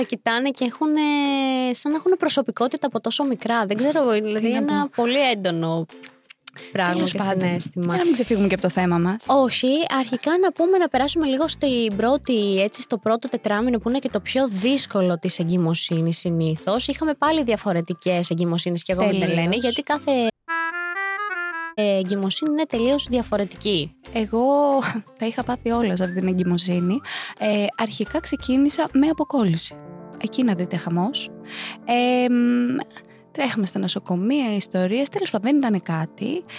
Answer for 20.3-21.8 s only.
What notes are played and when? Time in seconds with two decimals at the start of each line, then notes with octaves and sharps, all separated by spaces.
20.49 E4
20.72 F4
20.95 G4
21.18 G#4
21.30 F#4
21.35 F4
21.52 E4